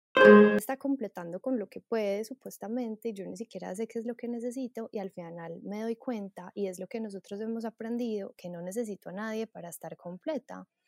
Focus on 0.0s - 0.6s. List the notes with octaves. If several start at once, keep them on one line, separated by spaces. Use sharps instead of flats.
G#3 G#4 C5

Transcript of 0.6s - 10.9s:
está completando con lo que puede, supuestamente, yo ni siquiera sé qué es lo que necesito, y al final me doy cuenta, y es lo que nosotros hemos aprendido, que no necesito a nadie para estar completa,